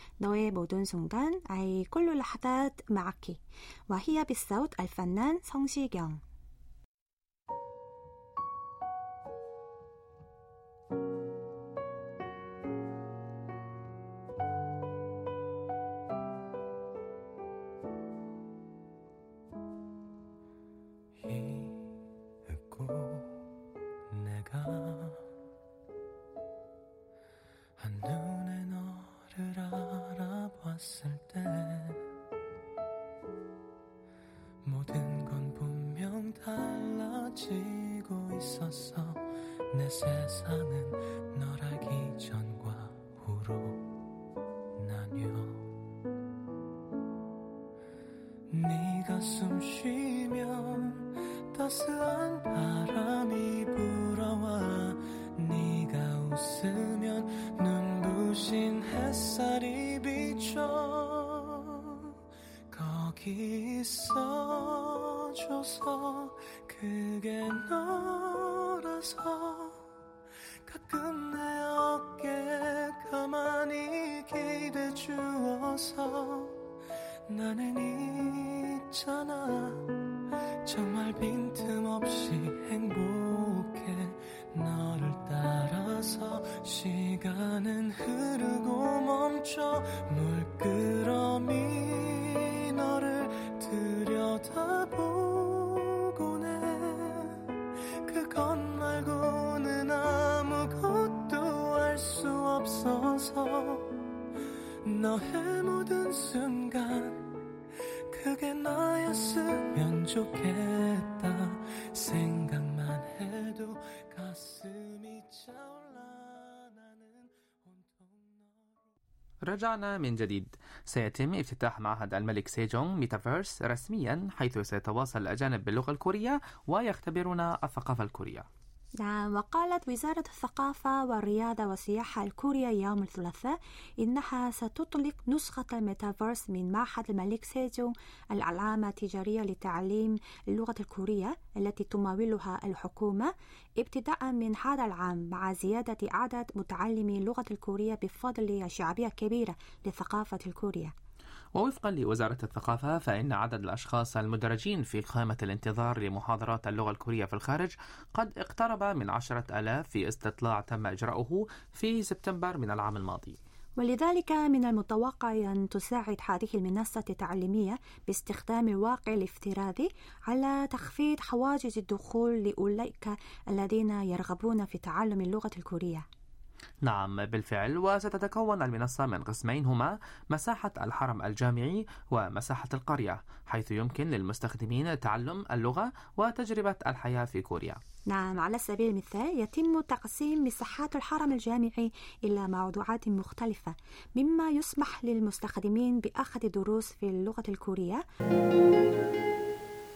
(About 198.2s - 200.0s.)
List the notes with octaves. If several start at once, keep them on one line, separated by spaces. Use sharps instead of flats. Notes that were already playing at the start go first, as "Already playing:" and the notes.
Already playing: A#2 F3 G#3 C4
F4
F4
G#4
D#4
G#4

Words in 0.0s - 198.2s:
너의 모든 순간 أي كل لحظات معك وهي بالصوت الفنان 성시경 있었어. 내 세상은 널 알기 전과 후로 나뉘어. 네가 숨 쉬면 따스한 바람이 불어와. 네가 웃으면 눈부신 햇살이 비춰. 거기 있어줘서 그게 너 라서 가끔 내 어깨에 가만히 기대 주어서 나는 있잖아 رجعنا من جديد. سيتم افتتاح معهد الملك سيجونغ ميتافيرس رسميا حيث سيتواصل الأجانب باللغة الكورية ويختبرون الثقافة الكورية. نعم وقالت وزارة الثقافة والرياضة والسياحة الكورية يوم الثلاثاء إنها ستطلق نسخة الميتافيرس من معهد الملك سيجونغ العلامة التجارية لتعليم اللغة الكورية التي تمولها الحكومة ابتداء من هذا العام مع زيادة عدد متعلمي اللغة الكورية بفضل الشعبية الكبيرة للثقافة الكورية. ووفقا لوزارة الثقافة فإن عدد الأشخاص المدرجين في قائمة الانتظار لمحاضرات اللغة الكورية في الخارج قد اقترب من عشرة ألاف في استطلاع تم إجراؤه في سبتمبر من العام الماضي. ولذلك من المتوقع أن تساعد هذه المنصة التعليمية باستخدام الواقع الافتراضي على تخفيض حواجز الدخول لأولئك الذين يرغبون في تعلم اللغة الكورية. نعم بالفعل. وستتكون المنصة من قسمين هما مساحة الحرم الجامعي ومساحة القرية حيث يمكن للمستخدمين تعلم اللغة وتجربة الحياة في كوريا. نعم على سبيل المثال يتم تقسيم مساحات الحرم الجامعي إلى موضوعات مختلفة مما يسمح للمستخدمين بأخذ دروس في اللغة الكورية